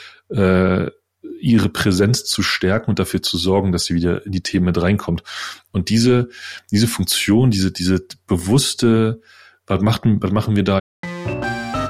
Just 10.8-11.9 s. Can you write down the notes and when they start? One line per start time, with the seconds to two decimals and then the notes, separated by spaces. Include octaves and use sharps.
11.03 F3 B6
11.25 B1 D4 E7
11.42 A#2 G5 G6
11.74 G1 C3 D#5 E6